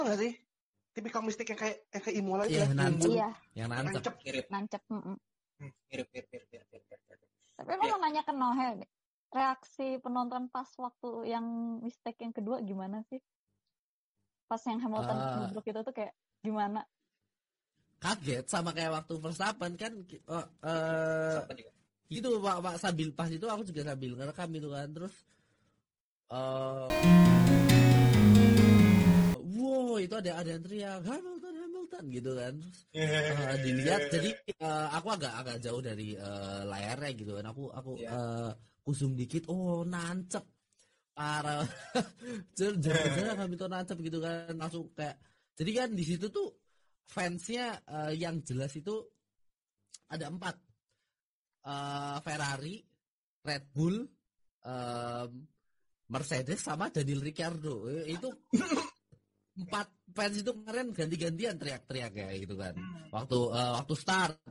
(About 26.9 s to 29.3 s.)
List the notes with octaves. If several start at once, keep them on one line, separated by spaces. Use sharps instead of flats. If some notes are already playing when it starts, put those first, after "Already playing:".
Already playing: D#4 F4
F3
B2
C#4
B2 F#4
A#3
G#2
A#3
G#2 G#4
F#3
F2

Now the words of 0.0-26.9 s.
gak sih? Tipikal mistake yang kayak yang kayak Imola itu Iya, ya. nancep. Iya, Yang nancep. nancep. mirip nancep. mm-mm. Hmm, mirip mirip mirip mirip mirip, mirip, mirip. Tapi aku Iya. mau nanya ke Nohe nih. Reaksi penonton pas waktu yang mistake yang kedua gimana sih? Pas yang Hamilton nubruk itu tuh kayak gimana? Kaget sama kayak waktu Verstappen kan Siapa juga? gitu pak, pak sambil pas itu aku juga sambil ngerekam itu kan terus eh